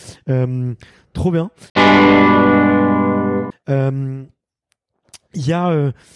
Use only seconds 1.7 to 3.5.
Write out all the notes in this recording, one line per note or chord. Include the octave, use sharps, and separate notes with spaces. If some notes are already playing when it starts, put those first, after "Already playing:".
G2 B2 G#3 D4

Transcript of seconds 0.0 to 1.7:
Euh, trop bien.